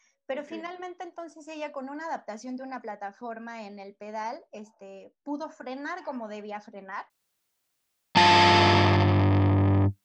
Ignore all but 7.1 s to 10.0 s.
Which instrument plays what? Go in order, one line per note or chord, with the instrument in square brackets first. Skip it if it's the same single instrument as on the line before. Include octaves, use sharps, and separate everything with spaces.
[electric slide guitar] G2 F4 A5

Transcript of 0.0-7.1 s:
Pero finalmente entonces ella con una adaptación de una plataforma en el pedal, este, pudo frenar como debía frenar.